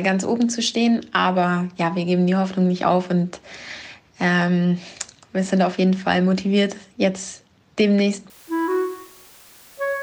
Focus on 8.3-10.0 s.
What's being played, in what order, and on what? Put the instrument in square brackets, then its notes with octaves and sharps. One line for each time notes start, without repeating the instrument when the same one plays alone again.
[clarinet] E4
F#4
C#5